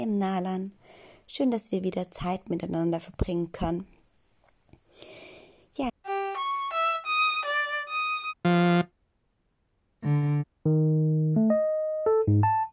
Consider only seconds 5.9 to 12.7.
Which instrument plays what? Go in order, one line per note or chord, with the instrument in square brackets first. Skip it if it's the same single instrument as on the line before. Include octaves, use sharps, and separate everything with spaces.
[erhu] G4
C#6
E5
D#6
D5
D#6
[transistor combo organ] F3
[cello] D3
[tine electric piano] D#3
A3
D#5
A4
G#2
A5